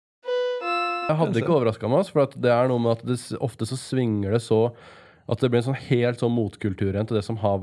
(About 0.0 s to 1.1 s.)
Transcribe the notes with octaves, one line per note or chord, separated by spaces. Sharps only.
B4
F4 E6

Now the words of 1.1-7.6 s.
hadde Kanskje. ikke overraska meg, altså, for at det er noe med at det, ofte så svinger det så At det blir en sånn helt sånn motkultur igjen til det som har